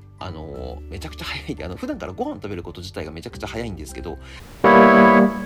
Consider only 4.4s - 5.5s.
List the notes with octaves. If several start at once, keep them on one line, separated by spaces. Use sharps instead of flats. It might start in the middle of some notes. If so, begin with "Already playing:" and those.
G3 A#3 B3 E4 C#5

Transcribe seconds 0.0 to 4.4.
あのめちゃくちゃ早いあの普段からご飯食べること自体がめちゃくちゃ早いんですけど